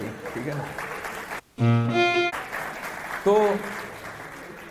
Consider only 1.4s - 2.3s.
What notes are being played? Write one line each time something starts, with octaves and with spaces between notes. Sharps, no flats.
A#2
F4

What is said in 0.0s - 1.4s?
ہے ٹھیک